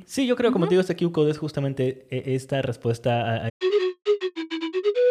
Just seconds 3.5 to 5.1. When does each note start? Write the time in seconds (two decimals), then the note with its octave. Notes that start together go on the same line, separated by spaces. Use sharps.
3.61 F#4
3.71 G#4
3.79 F#4
4.06 G#4
4.21 F#4
4.36 E4
4.51 E4
4.61 E4
4.73 F#4
4.84 G#4
4.95 B4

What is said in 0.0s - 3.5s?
Sí, yo creo, como te digo, este Q-Code es justamente e- esta respuesta a, a